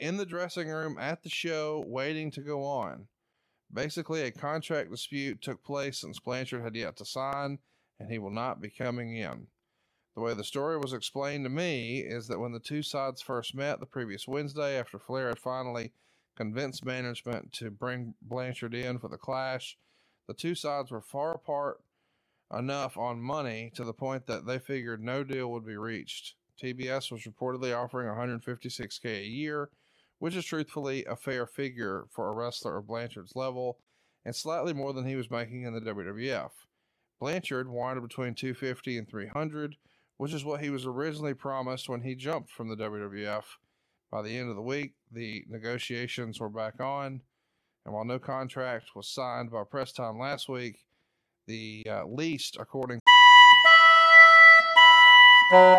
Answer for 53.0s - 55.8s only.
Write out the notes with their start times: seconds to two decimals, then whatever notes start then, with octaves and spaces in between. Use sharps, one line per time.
53.07 B5
53.65 E5
54.76 B5
55.51 F#3